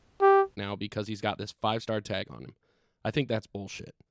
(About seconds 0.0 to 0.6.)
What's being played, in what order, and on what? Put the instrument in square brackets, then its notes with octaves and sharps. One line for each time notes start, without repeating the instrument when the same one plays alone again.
[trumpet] G4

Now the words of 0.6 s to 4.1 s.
now because he's got this five star tag on him. I think that's bullshit.